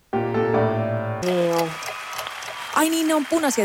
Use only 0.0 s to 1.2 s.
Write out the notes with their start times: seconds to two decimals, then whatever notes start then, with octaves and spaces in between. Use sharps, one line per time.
0.13 A#2 G4
0.34 A#2 A4
0.54 A2 D5